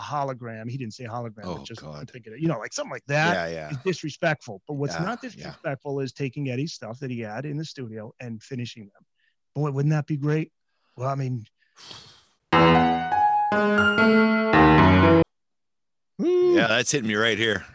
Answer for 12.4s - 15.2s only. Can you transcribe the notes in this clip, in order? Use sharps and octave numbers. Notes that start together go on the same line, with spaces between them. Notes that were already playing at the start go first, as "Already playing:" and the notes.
E2
F#5
G#5
G#3
F6
A3
D#2
F#2
E3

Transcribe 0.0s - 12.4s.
hologram, he didn't say hologram, Oh, but just I'm God. thinking, you know, like something like that yeah, yeah. is disrespectful. But what's not disrespectful is taking Eddie's stuff that he had in the studio and finishing them. Boy, wouldn't that be great? Well, I mean,